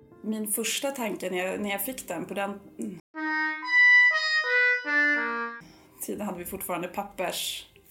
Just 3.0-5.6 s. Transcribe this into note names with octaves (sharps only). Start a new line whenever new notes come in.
D#4
B5
D#5
B4
D4
A#3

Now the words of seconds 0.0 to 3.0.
min första tanke när jag, när jag fick den, på den